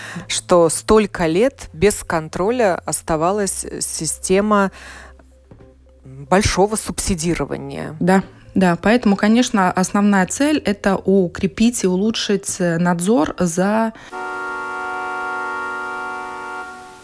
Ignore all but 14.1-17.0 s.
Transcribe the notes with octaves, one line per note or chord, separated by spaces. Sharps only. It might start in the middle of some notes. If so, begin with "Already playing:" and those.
B3 D4 F#4 A#4